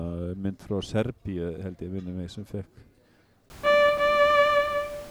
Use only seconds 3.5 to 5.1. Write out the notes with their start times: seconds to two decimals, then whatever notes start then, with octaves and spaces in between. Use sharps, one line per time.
3.65 D5
4.00 D5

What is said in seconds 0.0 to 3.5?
mynd frá Serbíu held ég vinni mig sem fekk